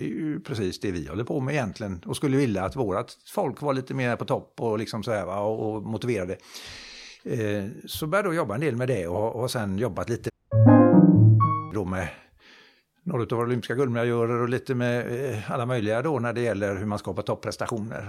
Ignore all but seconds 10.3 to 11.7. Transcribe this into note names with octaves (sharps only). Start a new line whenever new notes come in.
A2 C#5
B3 C4 D4 C5 D#5 G#5
F4
D#3 E3 F#3 D4 D#4
A2
D#3 C#6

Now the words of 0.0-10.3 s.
ju precis det vi håller på med egentligen och skulle vilja att vårat folk var lite mer på topp och liksom så här va, och, och motiverade. Eh, så började jag jobba en del med det och och har sen jobbat lite